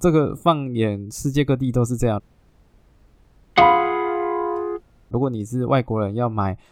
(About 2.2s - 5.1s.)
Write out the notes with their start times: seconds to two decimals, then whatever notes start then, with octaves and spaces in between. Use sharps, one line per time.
3.58 F4 G#4 F5 F#5 B5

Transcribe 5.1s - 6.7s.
如果你是外国人要买